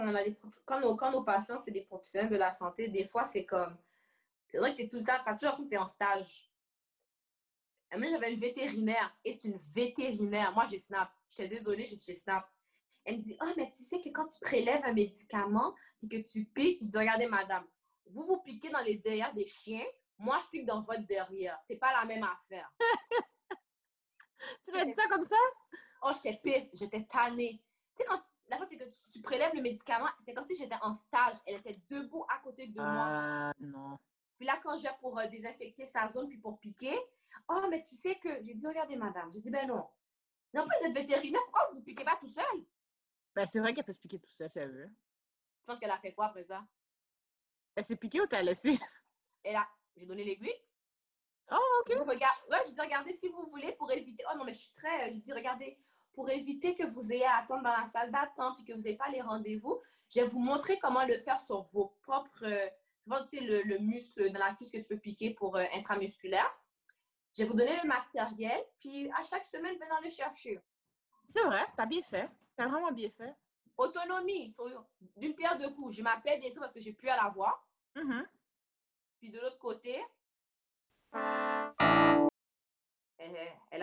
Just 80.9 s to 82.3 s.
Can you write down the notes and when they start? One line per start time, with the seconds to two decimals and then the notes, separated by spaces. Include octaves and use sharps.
81.15 A3 C4 D4
81.80 A1 D3 E3 E4 D#5 D6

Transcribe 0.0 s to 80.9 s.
on a quand, nos, quand nos patients, c'est des professionnels de la santé, des fois, c'est comme. C'est vrai que tu es tout le temps, tu as toujours que tu en stage. Moi, j'avais une vétérinaire et c'est une vétérinaire. Moi, j'ai snap. J'étais désolée, j'ai snap. Elle me dit Ah, mais tu sais que quand tu prélèves un médicament et que tu piques, je dis Regardez, madame, vous vous piquez dans les derrière des chiens, moi je pique dans votre derrière. C'est pas la même affaire. tu m'as dit ça comme ça? Oh, j'étais pisse, j'étais tannée. Tu sais, quand la fois, c'est que tu, prélèves le médicament, c'est comme si j'étais en stage. Elle était debout à côté de moi. Ah, non. Puis là, quand je viens pour euh, désinfecter sa zone puis pour piquer, oh, mais tu sais que. J'ai dit, regardez, madame. J'ai dit, ben non. Non plus, vous êtes vétérinaire, pourquoi vous ne piquez pas tout seul? Ben, c'est vrai qu'elle peut se piquer tout seul si elle veut. Je pense qu'elle a fait quoi après ça? Elle s'est piquée ou t'as laissé? Elle a. J'ai donné l'aiguille. Oh, OK. Je regarde... Ouais, je dis, regardez si vous voulez pour éviter. Oh non, mais je suis très. Je dis, regardez, pour éviter que vous ayez à attendre dans la salle d'attente et que vous n'ayez pas les rendez-vous, je vais vous montrer comment le faire sur vos propres. Euh, le, le, muscle dans la cuisse que tu peux piquer pour euh, intramusculaire. Je vais vous donner le matériel, puis à chaque semaine, venez le chercher. C'est vrai, tu as bien fait. Tu as vraiment bien fait. Autonomie, d'une pierre deux coups. Je m'appelle des parce que j'ai pu à la voir. Mm-hmm. Puis de l'autre côté,